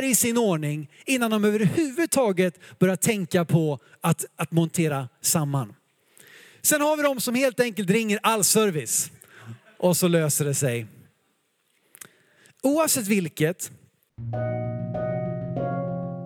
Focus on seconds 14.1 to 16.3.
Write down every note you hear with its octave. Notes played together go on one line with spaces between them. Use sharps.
A#2
A#2 D#5 F#5
F3
C3
F3
C3 D#5 F#5
F3
F3
C3
C4 C#5 F5
F3
F3
F3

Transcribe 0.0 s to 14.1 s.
i sin ordning innan de överhuvudtaget börjar tänka på att, att montera samman. Sen har vi de som helt enkelt ringer all service och så löser det sig. Oavsett vilket